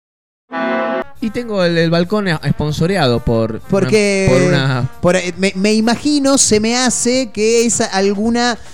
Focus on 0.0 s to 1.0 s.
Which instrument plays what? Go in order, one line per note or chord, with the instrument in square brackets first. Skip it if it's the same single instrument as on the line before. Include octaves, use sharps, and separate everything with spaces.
[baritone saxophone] E3 [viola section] F#3 A#3 C4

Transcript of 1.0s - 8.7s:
Y tengo el, el balcón esponsoreado por, Porque una, por una por- eh, me, me imagino, se me hace que es alguna